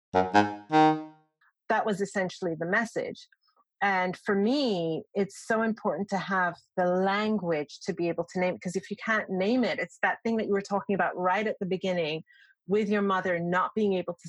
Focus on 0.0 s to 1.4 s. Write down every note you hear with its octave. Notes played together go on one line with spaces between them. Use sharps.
F#2
G#2
D#3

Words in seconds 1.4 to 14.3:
That was essentially the message. And for me, it's so important to have the language to be able to name. Because if you can't name it, it's that thing that you were talking about right at the beginning with your mother not being able to